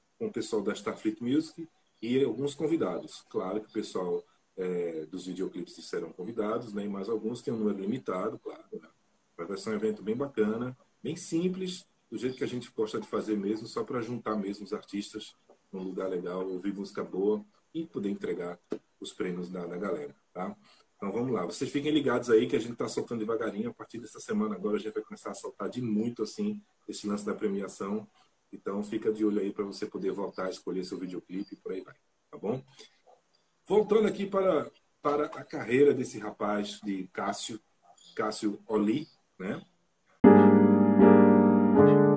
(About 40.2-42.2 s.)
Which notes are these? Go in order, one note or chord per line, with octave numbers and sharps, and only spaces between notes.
G#2 G3 A#3 D4 G#4
G#2 G3 A#3 D4 G#4
D3 G#3 D4 G#4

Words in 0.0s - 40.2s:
com o pessoal da Starfleet Music e alguns convidados. Claro que o pessoal é, dos videoclipes serão convidados, né, mas alguns têm um número limitado, claro. Né? Vai ser um evento bem bacana, bem simples, do jeito que a gente gosta de fazer mesmo, só para juntar mesmo os artistas num lugar legal, ouvir música boa e poder entregar os prêmios da, da galera. Tá? Então vamos lá, vocês fiquem ligados aí que a gente está soltando devagarinho. A partir dessa semana agora a gente vai começar a soltar de muito assim esse lance da premiação. Então fica de olho aí para você poder voltar, escolher seu videoclipe e por aí vai, tá bom? Voltando aqui para, para a carreira desse rapaz de Cássio, Cássio Oli, né?